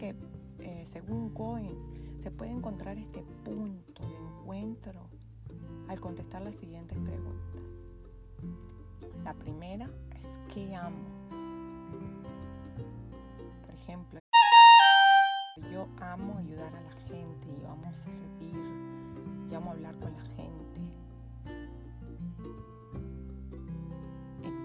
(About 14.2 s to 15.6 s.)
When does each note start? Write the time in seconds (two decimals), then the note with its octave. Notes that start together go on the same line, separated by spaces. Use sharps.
14.33 A#5
14.42 G#5
14.52 A#5
14.79 G5